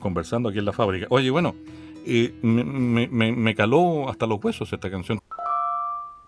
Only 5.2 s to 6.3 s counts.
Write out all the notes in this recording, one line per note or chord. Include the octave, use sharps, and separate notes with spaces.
E6
F5
D6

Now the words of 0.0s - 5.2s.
conversando aquí en la fábrica. Oye, bueno, me, caló hasta los huesos esta canción